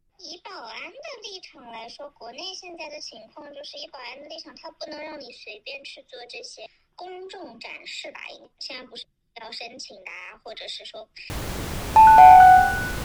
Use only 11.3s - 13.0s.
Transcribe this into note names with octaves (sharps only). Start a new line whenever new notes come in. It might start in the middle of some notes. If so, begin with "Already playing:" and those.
A5
F#6
F#5
G5
F#6